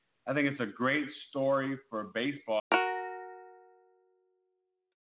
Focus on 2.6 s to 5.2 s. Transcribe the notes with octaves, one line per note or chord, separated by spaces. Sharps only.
F#4 A#4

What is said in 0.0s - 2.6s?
I think it's a great story for baseball.